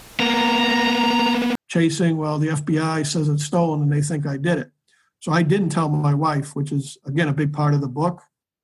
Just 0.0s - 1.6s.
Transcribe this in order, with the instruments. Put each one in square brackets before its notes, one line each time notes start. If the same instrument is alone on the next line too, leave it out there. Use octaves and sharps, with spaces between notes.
[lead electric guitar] A#3 B3 [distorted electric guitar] A#5